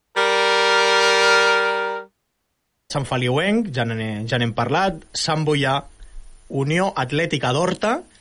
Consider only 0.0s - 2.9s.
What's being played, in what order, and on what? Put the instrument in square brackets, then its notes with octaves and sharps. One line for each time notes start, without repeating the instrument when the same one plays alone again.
[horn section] G3 A#4